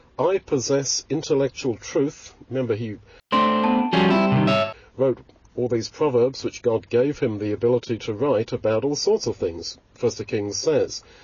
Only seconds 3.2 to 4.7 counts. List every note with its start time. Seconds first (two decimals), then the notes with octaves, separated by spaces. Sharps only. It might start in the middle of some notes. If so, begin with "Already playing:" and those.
3.32 A3 C4 D4 C6
3.64 B3 A5
3.93 F3 G3 C#4 F#4 G#4
4.10 C4 E4
4.32 C3 D#3
4.47 C#5 E5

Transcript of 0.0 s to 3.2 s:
I possess intellectual truth. Remember, he